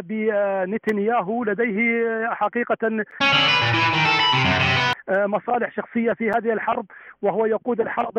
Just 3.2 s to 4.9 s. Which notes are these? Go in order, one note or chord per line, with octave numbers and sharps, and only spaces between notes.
C#4
D3
B4
A#2
E3
D#3
A4
B5
C3
F#2
C3
B3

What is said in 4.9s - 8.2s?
مصالح شخصية في هذه الحرب وهو يقود الحرب